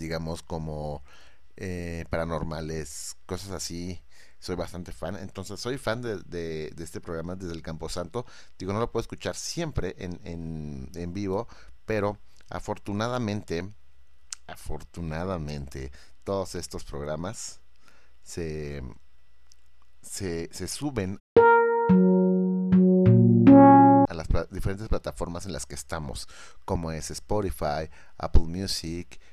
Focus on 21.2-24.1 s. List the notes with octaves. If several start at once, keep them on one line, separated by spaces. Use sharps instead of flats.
A#4
F#3
F#3
A#2
C#4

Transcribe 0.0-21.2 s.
digamos, como eh, paranormales, cosas así. Soy bastante fan. Entonces, soy fan de, de- este programa desde el Camposanto. Digo, no lo puedo escuchar siempre en, en, en vivo, pero afortunadamente, afortunadamente, todos estos programas se, se, se suben